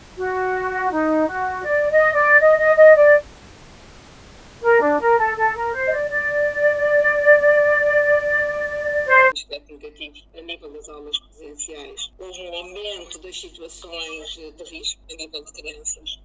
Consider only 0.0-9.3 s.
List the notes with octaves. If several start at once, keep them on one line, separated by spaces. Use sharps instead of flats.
F#4
D#4
F#4
D5
D#5
D5
D#5
D#5
D#5
D5
A#4
D4
A#4
A4
A4
A#4
C5
D#5
D5
D5
C5